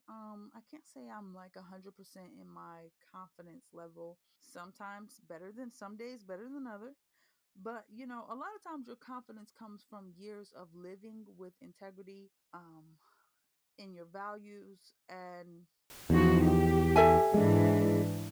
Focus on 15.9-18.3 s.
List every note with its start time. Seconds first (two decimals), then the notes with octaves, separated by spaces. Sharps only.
16.10 E2 F3 D#4 F#4
16.43 G4
16.96 A4 E5 G#5
17.34 G#2 E3 G#3 D4